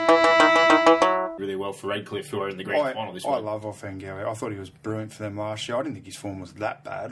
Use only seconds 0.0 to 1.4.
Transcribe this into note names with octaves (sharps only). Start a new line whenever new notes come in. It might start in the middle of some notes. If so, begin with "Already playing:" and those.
Already playing: E4
E3
E3
D#3
E3
D#3
E3
F#3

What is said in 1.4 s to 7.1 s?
really well for Redcliffe, who are in the grand I, final this I week. love Ofahengaue. I thought he was brilliant for them last year. I didn't think his form was that bad.